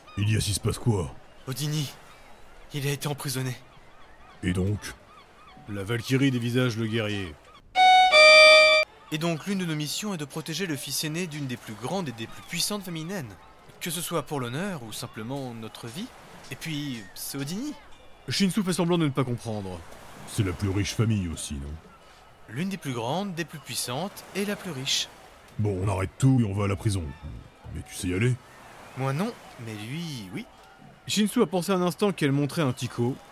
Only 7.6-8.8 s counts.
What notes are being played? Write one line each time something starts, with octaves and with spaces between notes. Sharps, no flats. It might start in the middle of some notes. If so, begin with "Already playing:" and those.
F#5
D#5 D6